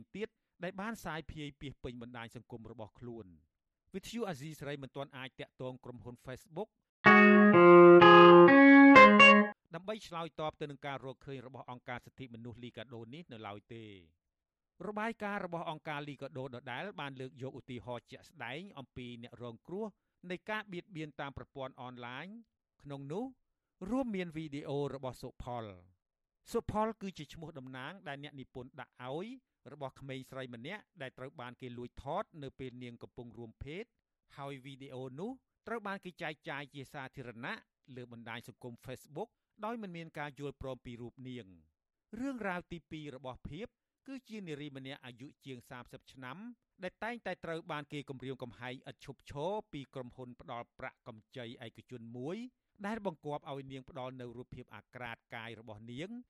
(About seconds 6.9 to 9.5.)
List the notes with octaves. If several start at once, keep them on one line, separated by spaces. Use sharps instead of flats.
G#3 F#4
F3
F3 G#4
C#4
G#3 C5
C#5